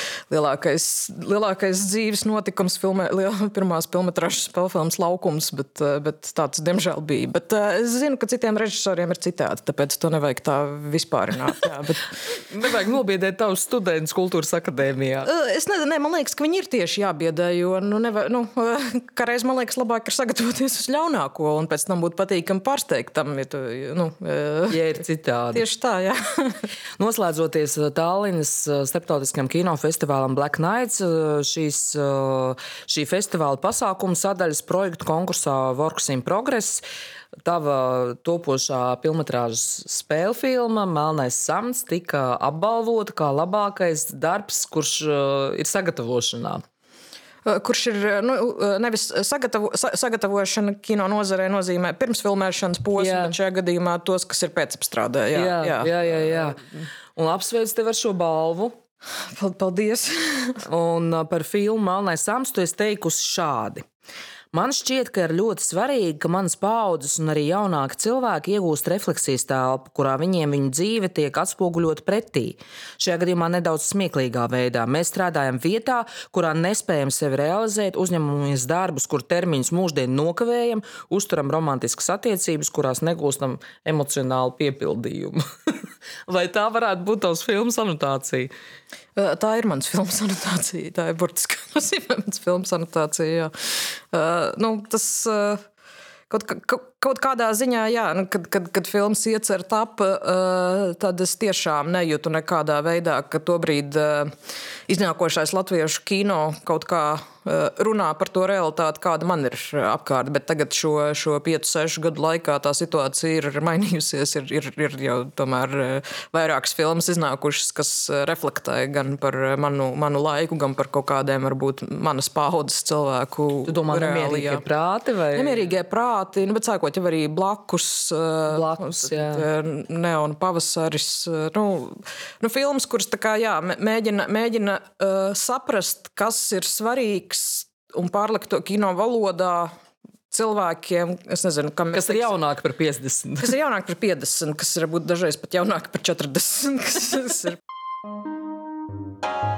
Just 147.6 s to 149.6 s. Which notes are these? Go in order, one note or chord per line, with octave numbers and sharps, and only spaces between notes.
C6
G#3
D#4
G2
F#3 G#3 C#4 G#5
G#2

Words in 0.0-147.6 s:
lielākais, lielākais dzīves notikums, filmē, liela, pirmās filmas spēlfilmas laukums, bet, bet tāds diemžēl bija. Bet eh, es zinu, ka citiem režisoriem ir citādi, tāpēc to nevajag tā vispārināt. Jā, bet... nevajag nobiedēt tavus studentus kultūras akadēmijā. Eh, es nezinu, ne, man liekas, ka viņi ir tieši jābiedē, jo nu, neva, nu, kādreiz man liekas labāk ir sagatavoties uz ļaunāko un pēc tam būt patīkami pārsteigtam. Ja tu, nu, eh, ja ir citādi. Tieši tā, jā. Noslēdzoties uh, Tallinas uh, starptautiskajam kinofestivālam Black Nights, uh, šīs, šī festivāla pasākuma sadaļas projektu konkursā Works in Progress. Tava topošā filmas spēļu filma Melnais Samts tika apbalvota kā labākais darbs, kurš ir sagatavošanā. Eh, kurš ir eh, nu, eh, nevis sagatavo, sagatavošana kino nozarē, nozīmē pirmsfilmēšanas posmu, bet šajā gadījumā tos, kas ir pēcapstrādē. Jā, jā, jā. jā, jā, jā. Un apsveic tevi ar šo balvu. Paldies! un par filmu Melnais Sams tu esi teikusi šādi. Man šķiet, ka ir ļoti svarīgi, ka manas paudzes un arī jaunāki cilvēki iegūst refleksijas telpu, kurā viņiem viņu dzīve tiek atspoguļota pretī. Šajā gadījumā nedaudz smieklīgā veidā. Mēs strādājam vietā, kurā nespējam sevi realizēt, uzņemamies darbus, kur termiņus mūždien nokavējam, uzturam romantiskas attiecības, kurās negūstam emocionālu piepildījumu. Vai tā varētu būt tavs filmas anotācija? Tā ir mans filmas anotācija. Tā ir burtiski mans filmas anotācija. Uh, nu, tas uh, kaut, kaut, kaut kādā ziņā, jā, nu, kad, kad, kad filmas iecer tapa, uh, tad es tiešām nejūtu nekādā veidā, ka tobrīd iznākošais latviešu kino kaut kā Eh, runā par to realitāti, kāda man ir apkārt. Bet tagad šo, šo 5-6 gadu laikā tā situācija ir mainījusies. Ir, ir, ir jau tomēr eh, vairākas filmas iznākušas, kas eh, reflektē gan par manu, manu laiku, gan par kaut kādiem varbūt manas paudzes cilvēku. Tu domā, nemierīgie prāti vai? Nemierīgie prāti, nu, bet sākot jau arī blakus. Blakus, jā. Neona pavasaris. Nu, nu, filmas, kuras tā kā jā, mēģina, mēģina uh, saprast, kas ir svarīgs un pārlikt to kino valodā cilvēkiem, nezinu, kas ir jaunāki par 50. Kas ir jaunāki par 50, kas ir varbūt dažreiz pat jaunāki par 40, kas ir